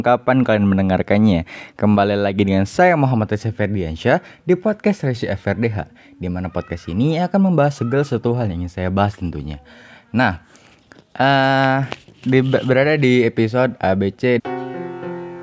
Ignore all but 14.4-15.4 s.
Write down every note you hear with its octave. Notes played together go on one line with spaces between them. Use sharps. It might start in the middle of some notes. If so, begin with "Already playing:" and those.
C3 F#4
F3
F3